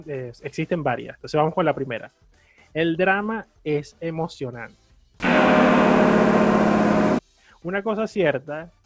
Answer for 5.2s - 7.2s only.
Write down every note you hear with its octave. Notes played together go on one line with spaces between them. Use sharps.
F2 B2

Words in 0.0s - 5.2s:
existen varias. Entonces vamos con la primera. El drama es emocionante.